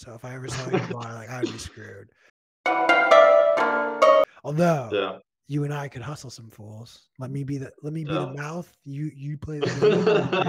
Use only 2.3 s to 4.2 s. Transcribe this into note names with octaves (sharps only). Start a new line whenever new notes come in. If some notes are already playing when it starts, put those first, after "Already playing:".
E3 G3 F#5
F5 G5
D5 E5
D3 G3 A#3
C#5 D#5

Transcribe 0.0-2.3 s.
So if I ever saw you bar, like I'd be screwed.